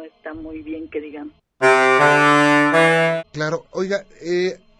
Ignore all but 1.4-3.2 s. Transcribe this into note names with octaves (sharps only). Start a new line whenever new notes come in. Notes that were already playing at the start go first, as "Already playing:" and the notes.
C3
D3
E3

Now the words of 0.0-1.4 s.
está muy bien, que digamos.